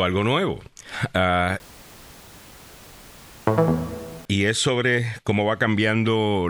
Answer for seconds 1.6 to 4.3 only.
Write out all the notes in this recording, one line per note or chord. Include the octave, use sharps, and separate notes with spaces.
A2
E3
E2